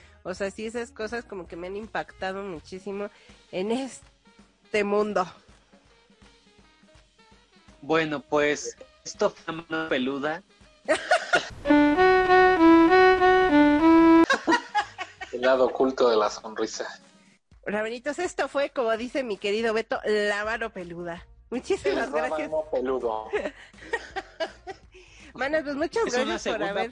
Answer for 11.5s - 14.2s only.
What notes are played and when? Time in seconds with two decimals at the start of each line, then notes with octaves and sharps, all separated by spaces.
11.66 D4
11.97 F#4
12.28 F#4
12.59 E4
12.90 F#4
13.20 F#4
13.51 D4
13.82 E4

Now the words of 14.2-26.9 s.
El lado oculto de la sonrisa. Rabenitos, esto fue, como dice mi querido Beto, la mano peluda. Muchísimas El gracias. rábano peludo. Manos, pues muchas Es una gracias por segunda haber.